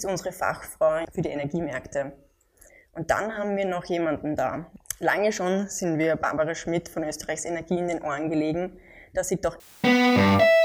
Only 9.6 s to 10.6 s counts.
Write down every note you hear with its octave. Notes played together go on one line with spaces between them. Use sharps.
B3
G2
E5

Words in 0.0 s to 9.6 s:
unsere Fachfrau für die Energiemärkte. Und dann haben wir noch jemanden da. Lange schon sind wir Barbara Schmidt von Österreichs Energie in den Ohren gelegen, dass sie doch